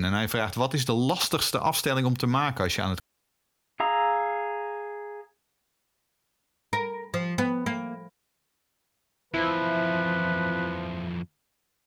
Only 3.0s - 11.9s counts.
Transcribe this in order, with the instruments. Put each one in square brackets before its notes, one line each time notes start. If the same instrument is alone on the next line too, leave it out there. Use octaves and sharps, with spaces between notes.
[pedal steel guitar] G#4 F5 A#5 E6
[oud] A#4
F3
B3
A#3
[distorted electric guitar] F2 E3 [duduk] F3 [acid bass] E4 [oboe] B4